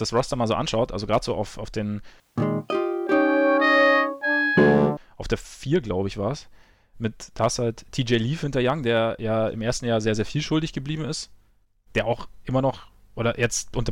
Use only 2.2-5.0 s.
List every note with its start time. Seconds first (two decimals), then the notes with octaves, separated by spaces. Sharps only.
2.38 A#2 D#3 G#3
2.70 F4 G4 D#5
3.09 C#4 D#4 G4 C#5 G5
3.60 D#5
4.23 D4 G#5
4.57 D2 D3 F3 G#3 F#4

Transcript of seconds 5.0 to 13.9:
auf der 4, glaube ich, war es, mit, da halt TJ Leaf hinter Young, der ja im ersten Jahr sehr, sehr viel schuldig geblieben ist, der auch immer noch oder jetzt unter